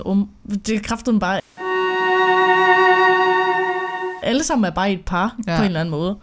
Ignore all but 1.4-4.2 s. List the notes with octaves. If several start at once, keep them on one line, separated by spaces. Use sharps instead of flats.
F#4 A#5